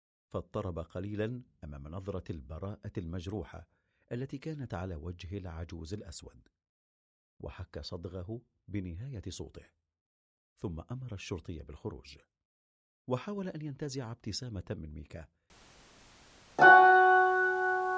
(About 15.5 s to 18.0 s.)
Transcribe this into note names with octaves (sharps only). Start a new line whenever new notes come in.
F#4 F#5 G#5 A5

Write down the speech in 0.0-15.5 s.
فاضطرب قليلا أمام نظرة البراءة المجروحة التي كانت على وجه العجوز الأسود وحك صدغه بنهاية صوته. ثم أمر الشرطي بالخروج. وحاول أن ينتزع ابتسامة من ميكا